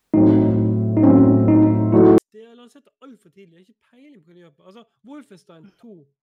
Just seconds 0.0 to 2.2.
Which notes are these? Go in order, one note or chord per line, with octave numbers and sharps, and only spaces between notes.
A2 F#3 C4 D#4
D#4
A2 F#3 C4 C#4
D#4
F#3 A3 D#4 E4 F#4 A4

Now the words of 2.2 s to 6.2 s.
Det er lansert altfor tidlig. Jeg har ikke peiling på hva de gjør. på. Altså, Wolfenstein 2,